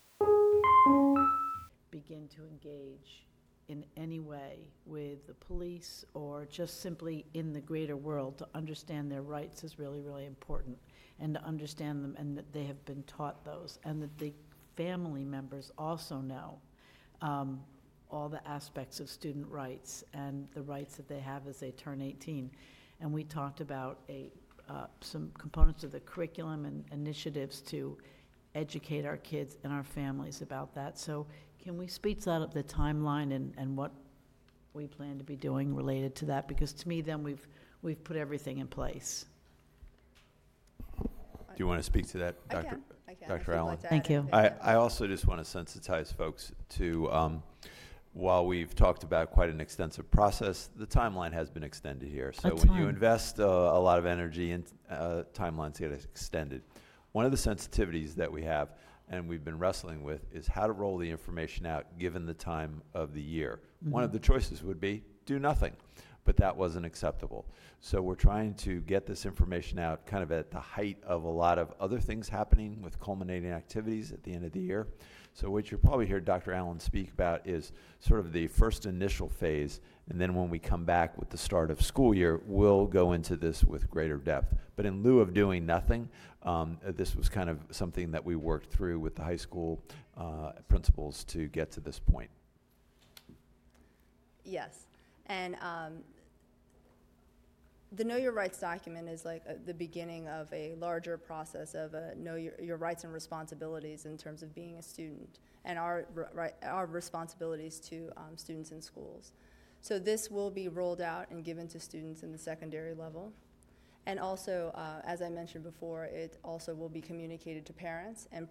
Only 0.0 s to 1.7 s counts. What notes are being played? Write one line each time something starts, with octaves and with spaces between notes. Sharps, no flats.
G#4
C6
C#4
E6